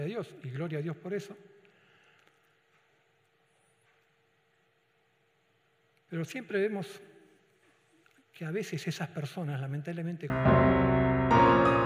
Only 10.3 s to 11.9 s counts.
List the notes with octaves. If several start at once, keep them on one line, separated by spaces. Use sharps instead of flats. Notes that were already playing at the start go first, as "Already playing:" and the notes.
Already playing: C2 C3
C2 C3 F#3
A#2 F3 A#3 C#4 A#5
D#6